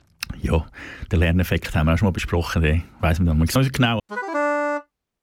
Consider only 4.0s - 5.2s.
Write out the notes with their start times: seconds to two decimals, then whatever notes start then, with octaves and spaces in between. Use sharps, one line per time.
4.10 G#3
4.16 B4
4.22 G4
4.28 E4
4.34 D4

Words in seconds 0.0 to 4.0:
ja, den Lerneffekt haben wir auch schon mal besprochen, den weiss man dann nicht so genau,